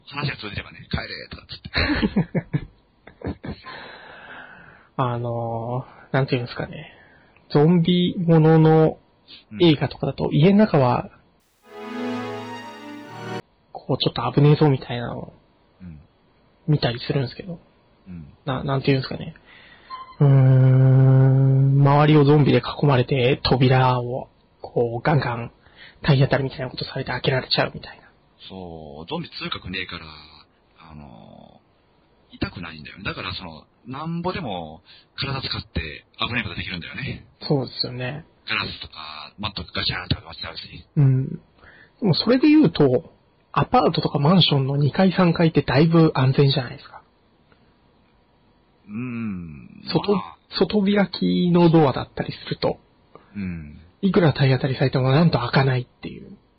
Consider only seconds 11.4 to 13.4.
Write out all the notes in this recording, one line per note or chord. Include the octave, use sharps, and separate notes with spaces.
A2 A3 B3 G#4
A#5
D4
A#2 D#3 G3 F#4 A#4 F#6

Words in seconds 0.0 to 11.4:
話が通じればね、帰れとかっつって。あのー、なんていうんですかね。ゾンビもののうん映画とかだと、家の中は、